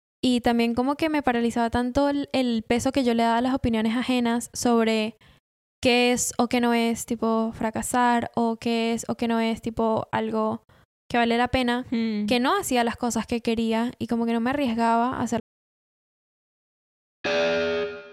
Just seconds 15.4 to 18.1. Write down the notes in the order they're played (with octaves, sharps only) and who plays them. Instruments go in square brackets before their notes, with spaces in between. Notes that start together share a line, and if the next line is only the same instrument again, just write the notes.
[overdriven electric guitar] G#4 D5